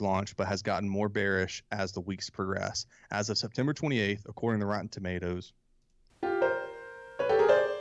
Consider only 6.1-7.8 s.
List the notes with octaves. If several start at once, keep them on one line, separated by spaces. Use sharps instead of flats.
F4 G4
A#4 C5
B4 C#5
G4 A4
G#4 A#4
C5 D5